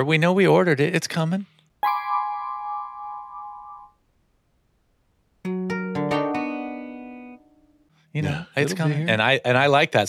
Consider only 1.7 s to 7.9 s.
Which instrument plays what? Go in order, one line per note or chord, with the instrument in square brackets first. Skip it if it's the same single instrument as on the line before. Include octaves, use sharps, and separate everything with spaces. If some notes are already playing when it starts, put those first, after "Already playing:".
[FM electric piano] G#5 B5 C6 D6
[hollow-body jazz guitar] F#3
[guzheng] A#4
D3
[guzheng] D4 D#4 F#4 [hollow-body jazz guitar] A4 C#5 G5
[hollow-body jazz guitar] B3 [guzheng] F#4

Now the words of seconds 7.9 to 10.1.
You know, Yeah, it's coming. And I and I like that.